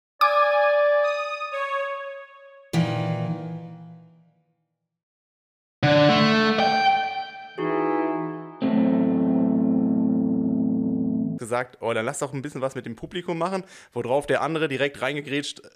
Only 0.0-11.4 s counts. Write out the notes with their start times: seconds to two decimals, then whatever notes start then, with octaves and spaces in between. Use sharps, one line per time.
0.21 D5 G#5 D6
1.03 D#6
1.52 C#5
2.73 A#2 D#3 E3
5.83 D3
6.09 A3
6.60 G5
7.58 E3 D#4 F#4 G#4
8.62 E2 A2 F3 F#3 A3 C4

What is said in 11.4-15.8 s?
gesagt, oh, dann lass doch ein bisschen was mit dem Publikum machen, worauf der andere direkt reingegrätscht